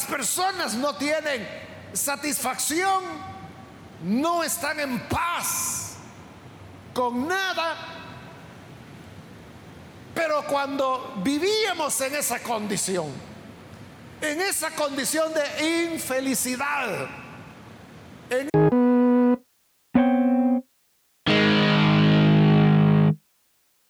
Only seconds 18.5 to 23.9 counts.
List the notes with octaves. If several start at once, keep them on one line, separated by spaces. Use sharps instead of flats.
D#3 G#4
B3
B3 C4 C#5 G5
D#3 G#3